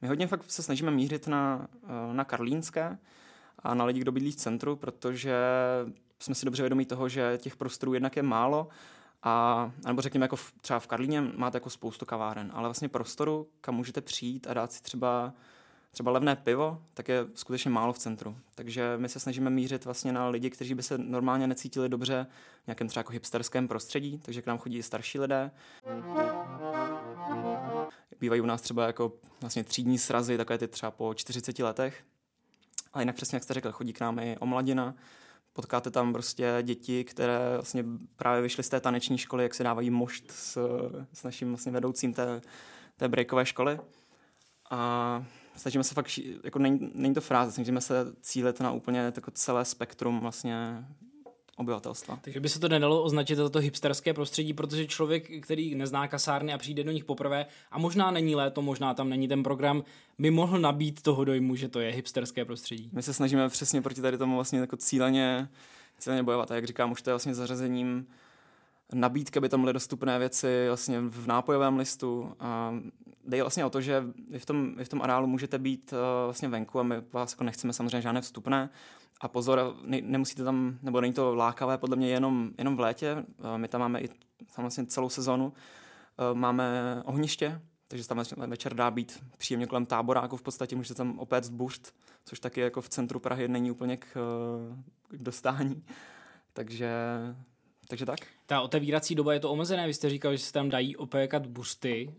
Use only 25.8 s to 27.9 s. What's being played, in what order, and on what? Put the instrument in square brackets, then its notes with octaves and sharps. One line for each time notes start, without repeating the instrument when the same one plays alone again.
[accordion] A#2 C4
F3
A#2 D#4
F3
C3
D#3
C3 D#4
D#3
A#2
F3
A#2 D4
F3 A#3
C3 C4
D#3 A#3